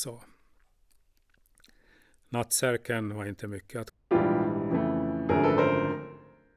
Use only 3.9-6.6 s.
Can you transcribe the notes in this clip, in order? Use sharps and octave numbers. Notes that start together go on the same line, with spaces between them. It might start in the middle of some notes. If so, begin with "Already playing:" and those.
A#1 G#2 E3 G3 F4 G4
F2 C#3 E3 A3
G#1 F#2 D3 F3 A3 G#4 A#4
A4 B4
A#4 C5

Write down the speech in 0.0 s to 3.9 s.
så. Nattsärken var inte mycket att